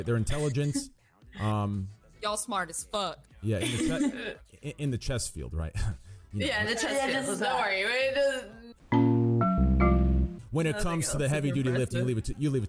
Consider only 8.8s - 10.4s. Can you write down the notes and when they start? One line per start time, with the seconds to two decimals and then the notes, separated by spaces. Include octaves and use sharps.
8.92 A#2 C#4 A5
9.41 F#3
9.58 C2
9.80 F3 G#3 F4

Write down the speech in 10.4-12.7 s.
when it comes to the heavy duty lifting, you leave it to you leave it